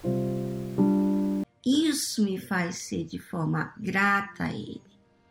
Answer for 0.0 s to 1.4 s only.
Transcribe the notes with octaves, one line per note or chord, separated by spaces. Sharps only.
C3 G3 C4 F4
G3 D4 F4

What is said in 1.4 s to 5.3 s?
isso me faz ser de forma grata a ele.